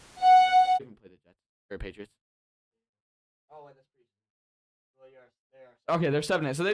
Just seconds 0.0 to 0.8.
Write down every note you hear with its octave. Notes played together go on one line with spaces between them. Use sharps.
F#5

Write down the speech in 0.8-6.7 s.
haven't played the Jets or Patriots. Oh, wait, that's pretty. Well, you are, they are. Okay, they're seven. So they